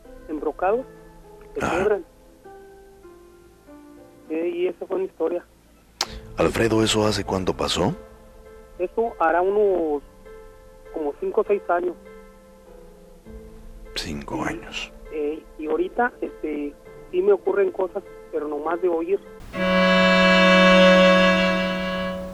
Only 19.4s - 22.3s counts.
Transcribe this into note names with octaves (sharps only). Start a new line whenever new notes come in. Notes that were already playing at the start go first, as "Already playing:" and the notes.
F#3 E4 C#5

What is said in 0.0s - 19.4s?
embrocados. Se quiebran. Eh, y esa fue mi historia. Alfredo, ¿eso hace cuánto pasó? Eso hará unos como 5 o 6 años. Cinco años. Eh, y ahorita este, sí me ocurren cosas, pero nomás de oír,